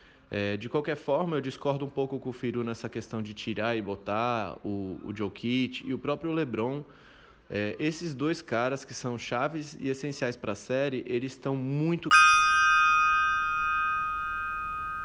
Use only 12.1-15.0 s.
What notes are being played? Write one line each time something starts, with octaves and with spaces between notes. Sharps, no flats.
D#6 F6 G6 D#7